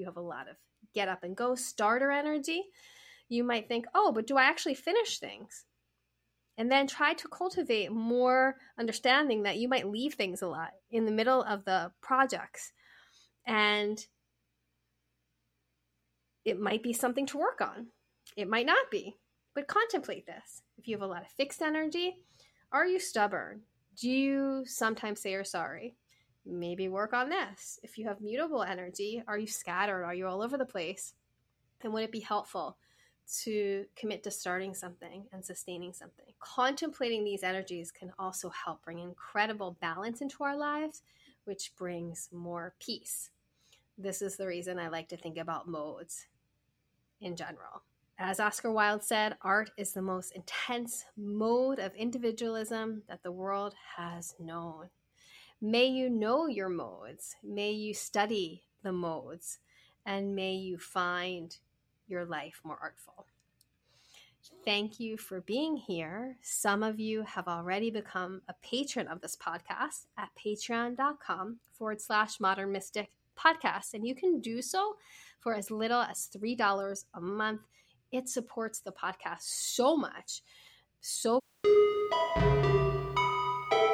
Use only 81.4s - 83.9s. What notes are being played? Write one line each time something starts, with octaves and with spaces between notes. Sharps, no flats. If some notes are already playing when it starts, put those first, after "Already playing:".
G#4
E5 B5
A#1 C#3
G4
B5 D#6 C#7
A4 E5 G5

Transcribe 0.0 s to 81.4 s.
have a lot of get up and go starter energy, you might think, oh, but do I actually finish things? And then try to cultivate more understanding that you might leave things a lot in the middle of the projects. And it might be something to work on. It might not be, but contemplate this. If you have a lot of fixed energy, are you stubborn? Do you sometimes say you're sorry? Maybe work on this. If you have mutable energy, are you scattered? Are you all over the place? And would it be helpful to commit to starting something and sustaining something? Contemplating these energies can also help bring incredible balance into our lives, which brings more peace. This is the reason I like to think about modes in general. As Oscar Wilde said, art is the most intense mode of individualism that the world has known. May you know your modes. May you study the modes. And may you find your life more artful. Thank you for being here. Some of you have already become a patron of this podcast at patreon.com forward slash modern mystic podcast. And you can do so for as little as $3 a month. It supports the podcast so much. So